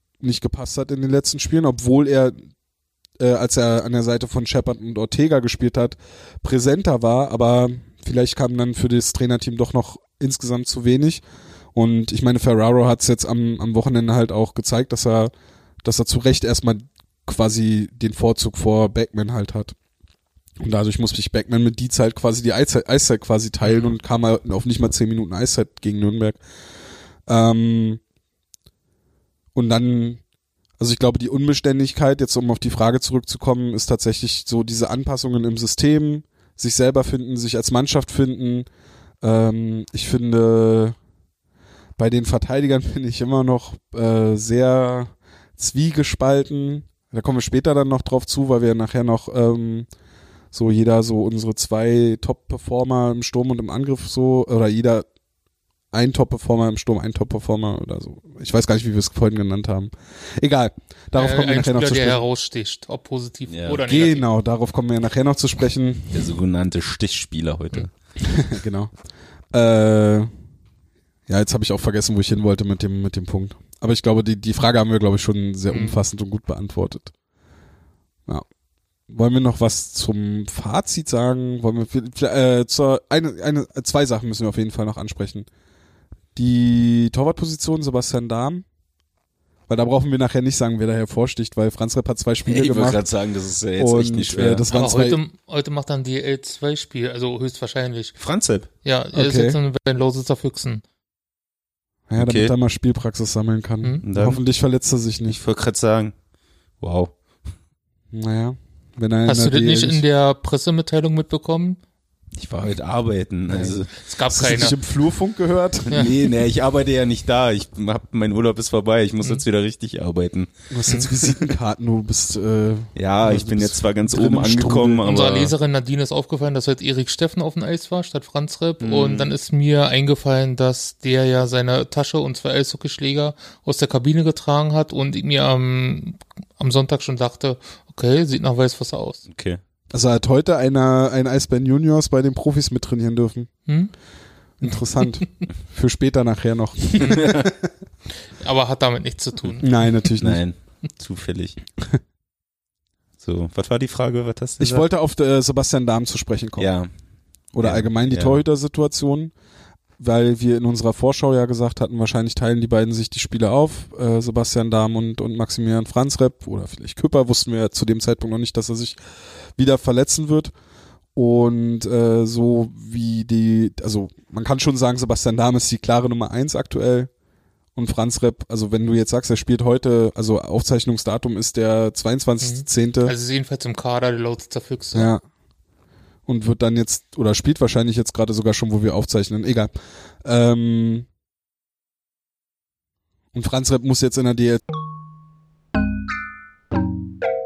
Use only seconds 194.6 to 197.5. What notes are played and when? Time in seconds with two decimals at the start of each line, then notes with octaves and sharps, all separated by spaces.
194.69 D#3 C#6
195.74 A1 F2 G#3 C4 F#6 D#7
196.08 D#6 E6 F#6 A6 C7 D7
196.71 F2 A2 F#3 C4 D#4
197.22 A#4 C5 E5 F#5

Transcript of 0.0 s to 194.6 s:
nicht gepasst hat in den letzten Spielen, obwohl er, äh, als er an der Seite von Shepard und Ortega gespielt hat, präsenter war, aber vielleicht kam dann für das Trainerteam doch noch insgesamt zu wenig. Und ich meine, Ferraro hat es jetzt am, am Wochenende halt auch gezeigt, dass er, dass er zu Recht erstmal quasi den Vorzug vor Backman halt hat. Und dadurch muss sich Backman mit Dietz halt quasi die Eiszeit, Eiszeit quasi teilen und kam halt auf nicht mal 10 Minuten Eiszeit gegen Nürnberg. Ähm, und dann, also ich glaube, die Unbeständigkeit, jetzt um auf die Frage zurückzukommen, ist tatsächlich so diese Anpassungen im System, sich selber finden, sich als Mannschaft finden. Ähm, ich finde, bei den Verteidigern bin ich immer noch äh, sehr zwiegespalten. Da kommen wir später dann noch drauf zu, weil wir nachher noch ähm, so jeder so unsere zwei Top-Performer im Sturm und im Angriff so, oder jeder ein Top-Performer im Sturm, ein Top-Performer oder so. Ich weiß gar nicht, wie wir es vorhin genannt haben. Egal, darauf Äh, kommen wir nachher noch Spieler, zu der sprechen. heraussticht, ob positiv Ja. oder negativ. Genau, darauf kommen wir nachher noch zu sprechen. Der sogenannte Stichspieler heute. genau. Äh, ja, jetzt habe ich auch vergessen, wo ich hin wollte mit dem, mit dem Punkt. Aber ich glaube, die, die Frage haben wir, glaube ich, schon sehr Mhm. umfassend und gut beantwortet. Ja. Wollen wir noch was zum Fazit sagen? Wollen wir äh, zur, eine, eine, zwei Sachen müssen wir auf jeden Fall noch ansprechen. Die Torwartposition Sebastian Dahm. Weil da brauchen wir nachher nicht sagen, wer da hervorsticht, weil Franz Repp hat zwei Spiele Ich wollte gemacht. gerade sagen, das ist ja jetzt und echt nicht schwer. Äh, das waren Aber zwei, heute, heute macht dann die L2-Spiel, also höchstwahrscheinlich. Franzep. Ja, er ist Okay. jetzt bei den Lausitzer Füchsen. Ja, damit Okay. er mal Spielpraxis sammeln kann. Mhm. Hoffentlich verletzt er sich nicht. Ich wollte gerade sagen, wow. Naja, wenn er Hast du in das nicht in der Pressemitteilung mitbekommen? Ich war heute arbeiten. Also, Es gab Hast du keine. dich im Flurfunk gehört? nee, nee, ich arbeite ja nicht da. Ich hab, mein Urlaub ist vorbei. Ich muss Mhm. jetzt wieder richtig arbeiten. Du hast jetzt Visitenkarten, du bist äh, Ja, ich bin jetzt zwar ganz oben angekommen, Unserer aber Leserin Nadine ist aufgefallen, dass heute Erik Steffen auf dem Eis war, statt Franz Repp. Mhm. Und dann ist mir eingefallen, dass der ja seine Tasche und zwei Eishockeyschläger aus der Kabine getragen hat und ich mir am, am Sonntag schon dachte, okay, sieht nach Weißwasser aus. okay. Also hat heute einer ein Eisbären Juniors bei den Profis mittrainieren dürfen. Hm? Interessant. Für später nachher noch. Aber hat damit nichts zu tun. Nein, natürlich nicht. Nein, zufällig. So, was war die Frage? Was hast du Ich gesagt? wollte auf äh, Sebastian Dahm zu sprechen kommen. Ja, Oder Ja, allgemein die ja. Torhüter-Situation. Weil wir in unserer Vorschau ja gesagt hatten, wahrscheinlich teilen die beiden sich die Spiele auf. Äh, Sebastian Dahm und, und Maximilian Franzrepp oder vielleicht Küpper wussten wir ja zu dem Zeitpunkt noch nicht, dass er sich wieder verletzen wird. Und äh, so wie die, also man kann schon sagen, Sebastian Dahm ist die klare Nummer eins aktuell. Und Franz Repp, also wenn du jetzt sagst, er spielt heute, also Aufzeichnungsdatum ist der 22.10. Also ist jedenfalls im Kader der Lautzer Füchse. Ja. Und wird dann jetzt, oder spielt wahrscheinlich jetzt gerade sogar schon, wo wir aufzeichnen. Egal. Ähm und Franz Repp muss jetzt in der DL